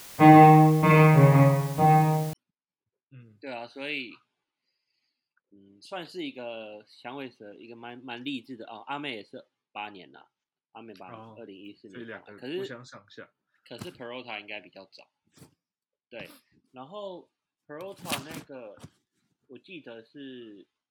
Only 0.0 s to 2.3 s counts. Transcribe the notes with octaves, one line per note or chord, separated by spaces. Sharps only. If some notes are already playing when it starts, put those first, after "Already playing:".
D#3
D#3
C#3
D#3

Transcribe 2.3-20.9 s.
嗯，对啊，所以嗯，算是一个响尾蛇，一个蛮蛮励志的哦。阿美也是八年了。阿美八二零一四年，可是不相上下。可是 Perota 应该比较早，对。然后 Perota 那个，我记得是